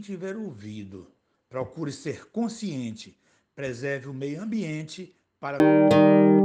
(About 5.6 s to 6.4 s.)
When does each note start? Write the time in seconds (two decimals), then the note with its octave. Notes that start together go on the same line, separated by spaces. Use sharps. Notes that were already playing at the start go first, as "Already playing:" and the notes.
Already playing: D#3 G3
5.91 D#3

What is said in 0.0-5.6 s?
tiver ouvido Procure ser consciente, preserve o meio ambiente para